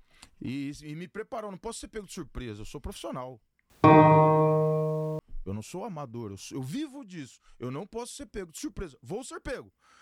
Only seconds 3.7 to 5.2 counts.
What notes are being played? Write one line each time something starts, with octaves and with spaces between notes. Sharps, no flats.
D#3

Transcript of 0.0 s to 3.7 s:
e, e me preparar. Eu não posso ser pego de surpresa, eu sou profissional.